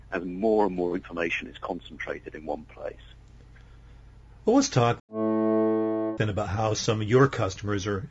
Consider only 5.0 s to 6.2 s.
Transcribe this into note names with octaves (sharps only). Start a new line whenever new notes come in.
A2 A3